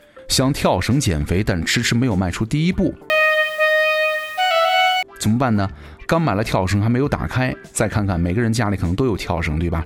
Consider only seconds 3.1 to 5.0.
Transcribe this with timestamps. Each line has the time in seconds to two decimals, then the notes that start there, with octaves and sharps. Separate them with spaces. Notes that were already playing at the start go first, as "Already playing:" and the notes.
Already playing: D#5
3.58 D#5
4.38 F#5
4.51 E5
4.65 F#5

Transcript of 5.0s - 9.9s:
怎么办呢？刚买了跳绳还没有打开，再看看每个人家里可能都有跳绳，对吧？